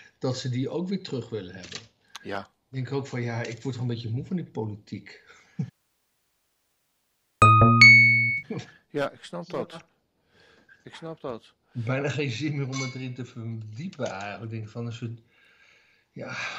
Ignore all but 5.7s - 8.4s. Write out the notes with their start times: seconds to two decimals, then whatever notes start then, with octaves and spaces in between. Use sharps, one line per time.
7.42 A2 D#6
7.61 A#2
7.81 C#7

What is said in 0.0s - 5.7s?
dat ze die ook weer terug willen hebben. Ja. Ik denk ook van ja, ik word toch een beetje moe van die politiek.